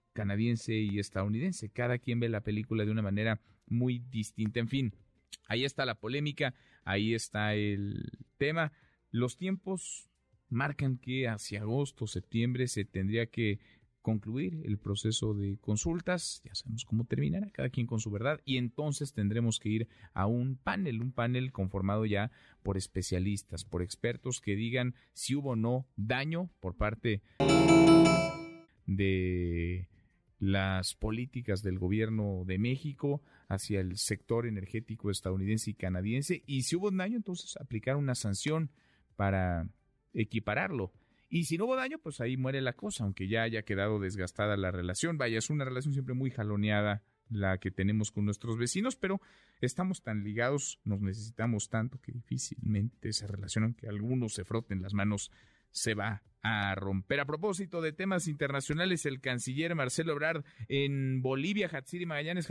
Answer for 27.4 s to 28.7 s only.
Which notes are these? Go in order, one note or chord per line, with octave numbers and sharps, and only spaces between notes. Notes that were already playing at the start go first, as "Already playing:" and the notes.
Already playing: D#2 C#3 F3 A#3
E4
E4
E4
E4